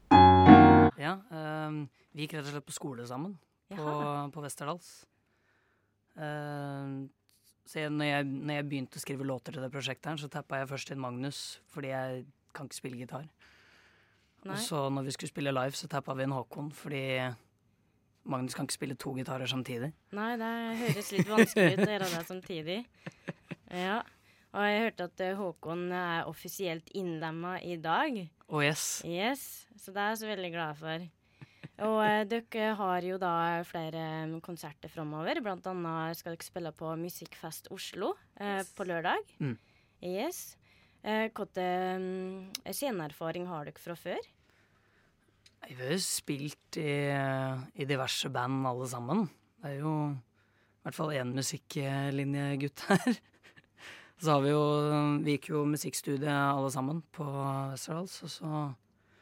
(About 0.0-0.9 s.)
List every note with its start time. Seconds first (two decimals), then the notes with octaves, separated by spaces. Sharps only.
0.11 F#2 G#5
0.46 D#3 A#3 F#5